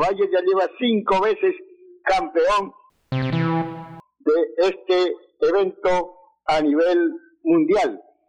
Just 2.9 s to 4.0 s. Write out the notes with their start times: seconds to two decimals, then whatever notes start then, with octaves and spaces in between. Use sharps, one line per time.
3.12 C3
3.22 C3
3.32 E3